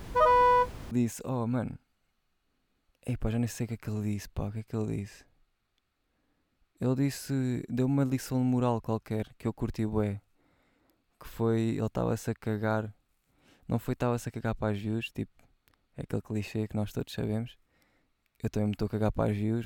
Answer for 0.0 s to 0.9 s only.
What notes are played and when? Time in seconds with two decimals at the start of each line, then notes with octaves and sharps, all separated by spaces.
0.15 B4
0.20 D#5
0.25 B4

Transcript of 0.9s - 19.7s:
disse: Oh, mano, ei pá, já nem sei o que é que ele disse, pá, o que é que ele disse? Ele disse, deu uma lição de moral qualquer que eu curti bué, que foi, ele estava-se a cagar, não foi estava-se a cagar para as views, tipo, é aquele clichê que nós todos sabemos. Eu também me estou a cagar para as views,